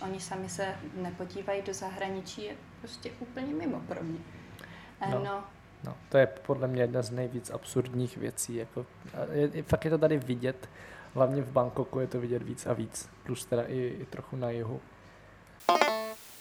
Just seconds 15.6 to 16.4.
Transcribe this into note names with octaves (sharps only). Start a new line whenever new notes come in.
F3
D#4
D4
A3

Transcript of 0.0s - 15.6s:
oni sami se nepodívají do zahraničí, je prostě úplně mimo pro mě. Eh, no. no. No, to je podle mě jedna z nejvíc absurdních věcí. Jako, je, fakt je to tady vidět, hlavně v Bangkoku je to vidět víc a víc, plus teda i, i trochu na jihu.